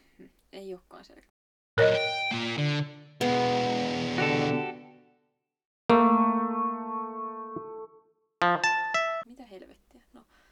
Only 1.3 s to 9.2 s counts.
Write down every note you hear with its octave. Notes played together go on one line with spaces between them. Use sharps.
A#2 F#3 A#4 C#5 D#5
G5
A#3 F4
D3
B2 G#3 B3
D3 F#4 G4 A4
A3 A#3
F3
A5
E5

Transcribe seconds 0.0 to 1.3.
hm, ei olekaan selkeä.